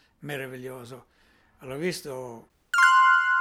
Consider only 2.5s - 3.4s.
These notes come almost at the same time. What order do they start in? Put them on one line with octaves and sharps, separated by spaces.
F6 C6 F#6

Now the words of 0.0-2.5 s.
meraviglioso. L'ho visto